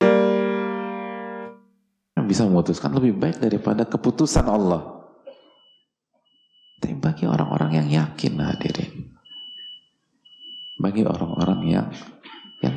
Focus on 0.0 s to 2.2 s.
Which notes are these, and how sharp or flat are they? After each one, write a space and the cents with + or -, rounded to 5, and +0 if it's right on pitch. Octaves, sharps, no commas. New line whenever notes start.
G3 +0 A#3 +0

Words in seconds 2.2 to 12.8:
yang bisa memutuskan lebih baik daripada keputusan Allah? Tapi bagi orang-orang yang yakin hadirin. Bagi orang-orang yang yang